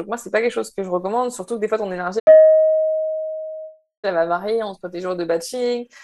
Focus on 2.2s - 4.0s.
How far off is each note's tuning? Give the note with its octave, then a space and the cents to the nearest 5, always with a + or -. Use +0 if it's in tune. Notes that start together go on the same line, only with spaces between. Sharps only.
D#5 +20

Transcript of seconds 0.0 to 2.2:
Donc moi, c'est pas quelque chose que je recommande, surtout que des fois ton énergie